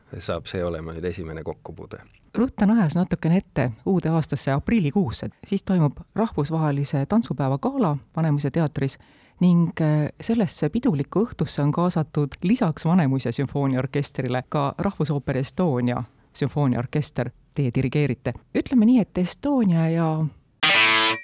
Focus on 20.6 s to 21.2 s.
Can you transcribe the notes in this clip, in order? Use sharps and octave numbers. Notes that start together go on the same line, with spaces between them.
D#3
G3
A2